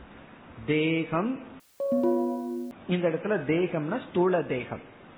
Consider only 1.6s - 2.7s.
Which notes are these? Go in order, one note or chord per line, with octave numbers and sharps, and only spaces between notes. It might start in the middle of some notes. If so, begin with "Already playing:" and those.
C#5
B3
F4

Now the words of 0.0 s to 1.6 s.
தேகம்